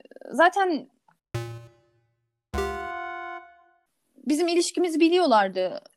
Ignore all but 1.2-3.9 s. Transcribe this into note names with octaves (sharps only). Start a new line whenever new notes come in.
A#2
C#2 F4 G4 F#5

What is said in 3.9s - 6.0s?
bizim ilişkimizi biliyorlardı